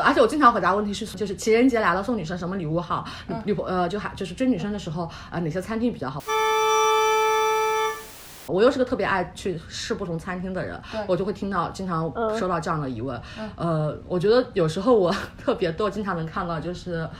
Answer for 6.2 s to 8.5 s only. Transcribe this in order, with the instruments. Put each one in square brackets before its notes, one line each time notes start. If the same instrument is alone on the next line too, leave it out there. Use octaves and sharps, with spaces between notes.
[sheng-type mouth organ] A4 D6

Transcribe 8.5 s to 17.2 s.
我又是个特别爱去试不同餐厅的人，我就会听到经常收到这样的疑问。呃，我觉得有时候我特别多，经常能看到，就是